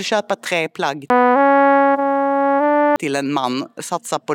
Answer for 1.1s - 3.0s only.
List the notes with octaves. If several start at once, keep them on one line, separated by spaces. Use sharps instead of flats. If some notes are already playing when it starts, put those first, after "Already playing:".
Already playing: B3
C#4
C#4
D4